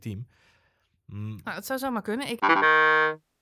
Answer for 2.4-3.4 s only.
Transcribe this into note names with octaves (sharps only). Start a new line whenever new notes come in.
G2
E3
G2
D#3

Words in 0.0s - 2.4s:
team. Mm, Nou, het zou zomaar kunnen. Ik,